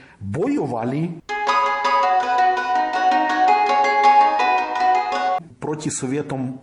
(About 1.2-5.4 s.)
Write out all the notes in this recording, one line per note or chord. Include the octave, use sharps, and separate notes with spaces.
G#4
C#5 B5 D#6
G#4
C#5 B5 D#6
F#4
B4 F#5
F#4
B4 F#5
D#4
F#4 C#5 F#5
D#4
F#4 C#5 F#5
G#4
C#5 G#5
G#4
C#5 G#5
D#4
F#4 B4
D#4
F#4 B4
G#4
C#5 F#5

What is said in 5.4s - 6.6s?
proti Sovietom